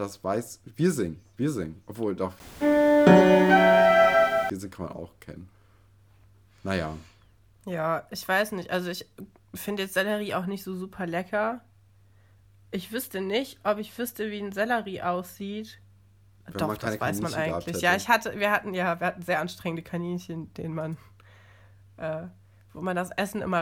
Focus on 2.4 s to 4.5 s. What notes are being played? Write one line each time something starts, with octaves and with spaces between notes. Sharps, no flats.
D4
F#3
E5 G5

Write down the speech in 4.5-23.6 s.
Wirsing kann man auch kennen. Naja. Ja, ich weiß nicht. Also ich finde jetzt Sellerie auch nicht so super lecker. Ich wüsste nicht, ob ich wüsste, wie ein Sellerie aussieht. Wenn Doch, das weiß man eigentlich. Ja, ich hatte, wir hatten ja, wir hatten sehr anstrengende Kaninchen, denen man, äh, wo man das Essen immer